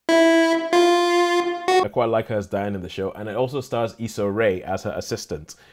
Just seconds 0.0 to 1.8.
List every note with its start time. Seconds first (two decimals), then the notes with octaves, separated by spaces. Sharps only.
0.09 E4
0.73 F4
1.68 F#4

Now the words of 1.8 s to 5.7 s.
I quite like her as Diane in the show, and it also stars Issa Rae as her assistant.